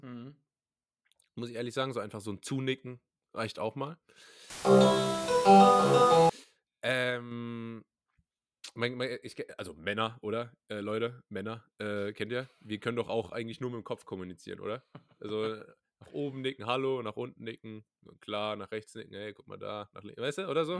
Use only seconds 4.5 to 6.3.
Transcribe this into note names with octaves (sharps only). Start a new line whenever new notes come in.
C2
E4
B4
G3
B3
C#2
B3
E3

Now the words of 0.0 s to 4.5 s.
Mhm. Muss ich ehrlich sagen, so einfach so ein Zunicken reicht auch mal.